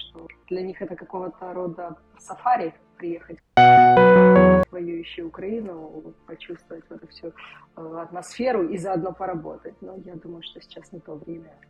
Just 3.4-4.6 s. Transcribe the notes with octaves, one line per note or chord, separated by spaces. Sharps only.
B2 F#5
B2
F#3 B4
F#3
E2 C#5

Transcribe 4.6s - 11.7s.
в воюющую Украину, почувствовать вот эту всю э, атмосферу и заодно поработать. Но я думаю, что сейчас не то время,